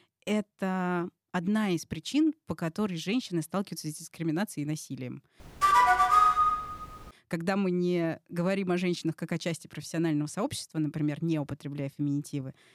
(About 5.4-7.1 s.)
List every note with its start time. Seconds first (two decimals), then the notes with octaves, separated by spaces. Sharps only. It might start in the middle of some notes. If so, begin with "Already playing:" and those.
5.62 D6
5.74 B5
5.86 F#5
5.98 D6
6.10 D#6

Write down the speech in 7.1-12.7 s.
Когда мы не говорим о женщинах как о части профессионального сообщества, например, не употребляя феминитивы,